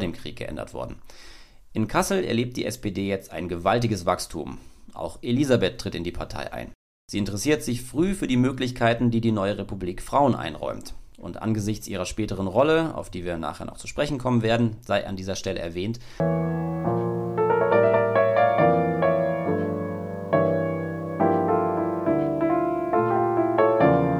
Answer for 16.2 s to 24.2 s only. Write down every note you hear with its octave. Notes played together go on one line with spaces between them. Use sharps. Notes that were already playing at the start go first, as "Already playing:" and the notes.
Already playing: E2 E3 A#3 C#5 E5
A#2 F3 A#3
A4
A#4
C#5
A2 G3 A#3 A#4 D5
E5
A#4 D5
C#5 E5
D5 F5
F2 E3 A#3 D5 F5
C#5 E5
G2 F3 A3
G2 E3 G3 A#3 C#5 E5
G2 F3 A#3 E4 G4
F4 A4
E4
D2 D3 G3 A#3 E4
E4
F4
A#2 A3 F4 A4
G4
F4
E4
A4 C#5
E2 C#3 F3 A#3 D5 F5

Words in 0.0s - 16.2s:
dem Krieg geändert worden. In Kassel erlebt die SPD jetzt ein gewaltiges Wachstum. Auch Elisabeth tritt in die Partei ein. Sie interessiert sich früh für die Möglichkeiten, die die neue Republik Frauen einräumt. Und angesichts ihrer späteren Rolle, auf die wir nachher noch zu sprechen kommen werden, sei an dieser Stelle erwähnt,